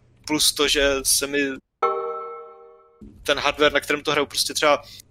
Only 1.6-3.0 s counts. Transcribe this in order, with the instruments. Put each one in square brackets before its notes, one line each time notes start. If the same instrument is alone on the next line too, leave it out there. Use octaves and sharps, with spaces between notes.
[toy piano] G4 A#4 D#5 G5 C#6 E6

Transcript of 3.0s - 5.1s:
ten hardware, na kterém to hraju, prostě třeba